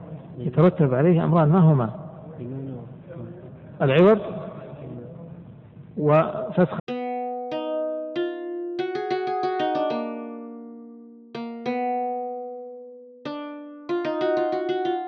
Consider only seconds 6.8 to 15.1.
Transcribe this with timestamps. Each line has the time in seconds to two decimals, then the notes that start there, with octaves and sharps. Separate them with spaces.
6.88 B3
7.51 D#4
8.16 F4
8.79 F#4
8.95 G#4
9.10 F#4
9.27 G#4
9.43 F#4
9.59 D#4
9.75 D4
9.90 A#3
11.35 A#3
11.66 B3
13.25 D4
13.89 F4
14.05 D#4
14.21 F#4
14.37 F4
14.52 F#4
14.69 F#4
14.85 F4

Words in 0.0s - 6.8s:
إيه. يترتب عليه أمران ما هما؟ العوض وفسخ